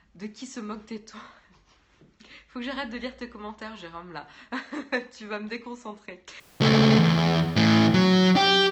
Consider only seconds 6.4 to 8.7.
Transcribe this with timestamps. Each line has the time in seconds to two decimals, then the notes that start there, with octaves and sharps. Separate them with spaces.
6.61 C#2 A3
6.98 E2
7.56 A2 E3
7.94 F#3
8.36 G4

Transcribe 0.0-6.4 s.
de qui se moque des toi faut que j'arrête de lire tes commentaires, Jérôme, là. tu vas me déconcentrer.